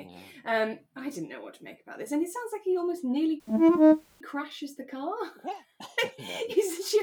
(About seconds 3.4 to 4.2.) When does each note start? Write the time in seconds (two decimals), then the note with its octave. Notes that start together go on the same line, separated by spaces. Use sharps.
3.50 A3
3.59 E4
3.68 F4
3.77 D#4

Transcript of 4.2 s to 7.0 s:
crashes the car. Yeah. Isn't she